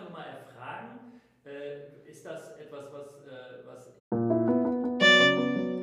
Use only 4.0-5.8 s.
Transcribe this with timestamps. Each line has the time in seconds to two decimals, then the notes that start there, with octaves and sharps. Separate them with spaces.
4.12 A#2
4.30 E4
4.48 B3
4.65 B3
4.84 B3
5.01 F#3 D5
5.19 C#3
5.37 B3
5.56 F#3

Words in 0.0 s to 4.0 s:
nur mal erfragen, äh, ist das etwas, was, äh, was